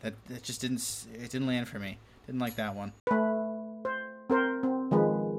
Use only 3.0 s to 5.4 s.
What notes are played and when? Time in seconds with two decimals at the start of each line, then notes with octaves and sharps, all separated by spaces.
3.07 A3 B4
3.85 C5
4.30 C4 A#4 C5
4.63 C4
4.91 D#3 F3 G#3 B4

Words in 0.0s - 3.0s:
That that just didn't. It didn't land for me. Didn't like that one.